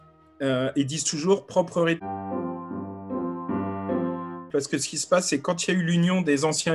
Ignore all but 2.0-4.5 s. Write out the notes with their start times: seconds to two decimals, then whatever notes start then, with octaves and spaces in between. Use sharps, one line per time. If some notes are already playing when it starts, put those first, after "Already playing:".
Already playing: G2 G5
2.31 F3 C4
2.70 G2
3.10 F3 C4
3.49 G2
3.89 F3 C4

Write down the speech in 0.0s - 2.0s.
euh, ils disent toujours propre rite.